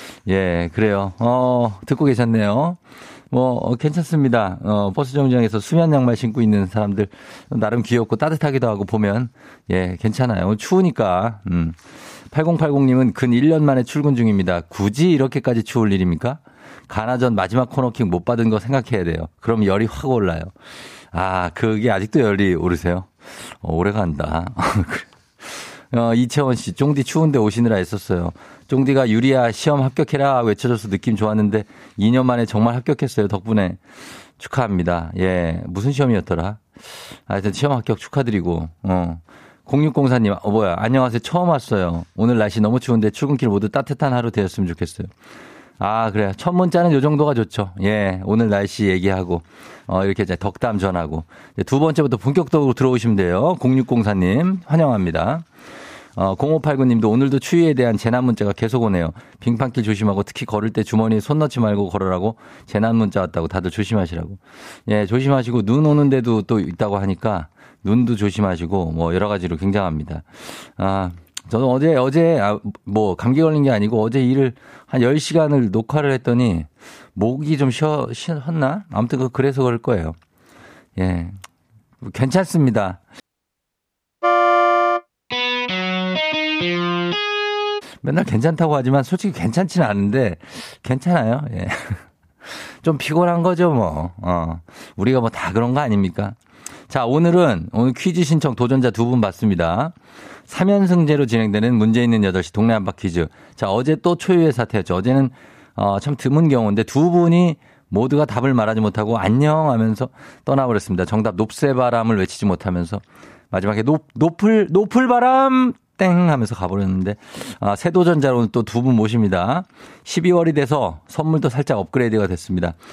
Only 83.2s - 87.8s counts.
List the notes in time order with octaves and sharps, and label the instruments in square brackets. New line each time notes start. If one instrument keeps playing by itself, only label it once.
[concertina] F4 D5
[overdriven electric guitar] B3
F#3
D#4
D#4
F3
G#4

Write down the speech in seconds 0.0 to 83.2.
예, 그래요. 어, 듣고 계셨네요. 뭐, 어, 괜찮습니다. 어, 버스 정류장에서 수면 양말 신고 있는 사람들 나름 귀엽고 따뜻하기도 하고 보면, 예, 괜찮아요. 추우니까, 음. 8080님은 근 1년 만에 출근 중입니다. 굳이 이렇게까지 추울 일입니까? 가나전 마지막 코너킹 못 받은 거 생각해야 돼요. 그럼 열이 확 올라요. 아, 그게 아직도 열이 오르세요? 어, 오래 간다. 어, 이채원 씨, 쫑디 추운데 오시느라 애썼어요. 쫑디가 유리야 시험 합격해라 외쳐줘서 느낌 좋았는데 2년 만에 정말 합격했어요. 덕분에 축하합니다. 예, 무슨 시험이었더라? 하여튼 시험 합격 축하드리고, 어. 0604님, 어, 뭐야. 안녕하세요. 처음 왔어요. 오늘 날씨 너무 추운데 출근길 모두 따뜻한 하루 되었으면 좋겠어요. 아, 그래요. 첫 문자는 요 정도가 좋죠. 예, 오늘 날씨 얘기하고, 어, 이렇게 이제 덕담 전하고. 두 번째부터 본격적으로 들어오시면 돼요. 0604님, 환영합니다. 어, 0589님도 오늘도 추위에 대한 재난 문자가 계속 오네요. 빙판길 조심하고 특히 걸을 때 주머니에 손 넣지 말고 걸으라고 재난 문자 왔다고 다들 조심하시라고. 예, 조심하시고 눈 오는데도 또 있다고 하니까 눈도 조심하시고 뭐 여러 가지로 굉장합니다. 아, 저는 어제, 어제, 아, 뭐, 감기 걸린 게 아니고 어제 일을 한 10시간을 녹화를 했더니 목이 좀 쉬었나? 아무튼 그, 그래서 그럴 거예요. 예. 괜찮습니다.